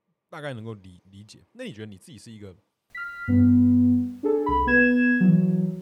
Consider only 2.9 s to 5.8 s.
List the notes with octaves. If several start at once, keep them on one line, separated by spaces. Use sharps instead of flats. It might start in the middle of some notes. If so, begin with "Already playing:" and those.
F6 B6
G2 B3
D4 G#4 A4
C2 B5
B3 B4 G#6 E7
E3 F#3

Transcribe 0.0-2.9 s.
大概能够理理解。那你觉得你自己是一个